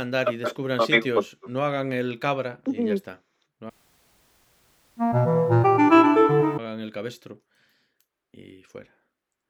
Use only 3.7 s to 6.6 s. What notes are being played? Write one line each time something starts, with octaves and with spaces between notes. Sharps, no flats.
A#3
B2
E3
A#2
G4
D4
E4
D4
A4
D3
D#4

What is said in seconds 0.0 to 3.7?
a andar y descubran No, sitios. No hagan el cabra y ya está. No